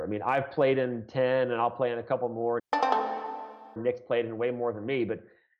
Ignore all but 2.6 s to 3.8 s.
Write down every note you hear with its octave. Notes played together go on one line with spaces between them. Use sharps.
D4
C4
A3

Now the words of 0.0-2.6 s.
I mean, I've played in 10 and I'll play in a couple more.